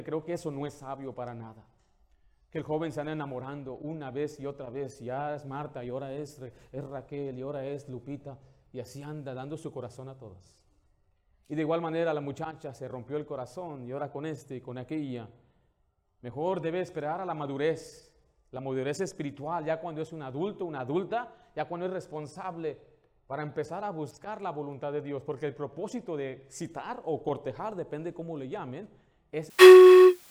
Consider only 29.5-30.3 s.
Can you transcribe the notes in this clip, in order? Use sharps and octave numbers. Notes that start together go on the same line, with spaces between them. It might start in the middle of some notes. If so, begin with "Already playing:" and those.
F#4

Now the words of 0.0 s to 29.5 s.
creo que eso no es sabio para nada. Que el joven se anda enamorando una vez y otra vez, ya es Marta y ahora es, es Raquel y ahora es Lupita, y así anda dando su corazón a todas. Y de igual manera la muchacha se rompió el corazón y ahora con este y con aquella. Mejor debe esperar a la madurez, la madurez espiritual, ya cuando es un adulto, una adulta, ya cuando es responsable, para empezar a buscar la voluntad de Dios, porque el propósito de citar o cortejar, depende cómo le llamen, es